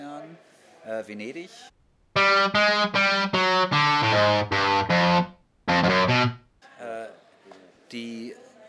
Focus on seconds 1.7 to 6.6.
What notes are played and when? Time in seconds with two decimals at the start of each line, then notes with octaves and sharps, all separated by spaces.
2.16 G3
2.55 G#3
2.95 G3
3.34 F#3
3.73 D3
4.02 A2
4.12 G#2
4.52 G2
4.90 F2
5.69 F2
5.83 F2
5.89 F#2
6.08 B2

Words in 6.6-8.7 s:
äh, die,